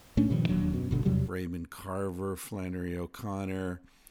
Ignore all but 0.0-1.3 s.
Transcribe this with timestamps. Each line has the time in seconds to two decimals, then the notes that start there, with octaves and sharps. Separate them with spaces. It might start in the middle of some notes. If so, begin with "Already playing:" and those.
0.17 A2 A3 C#4 D4
0.30 G2 A#2 D#3 F3
0.48 E1 D#2 F#3 D4
0.74 F#2 B2
0.91 G1 B2 D3
1.05 E2 C3 F#3 G3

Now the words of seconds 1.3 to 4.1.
Raymond Carver, Flannery O'Connor.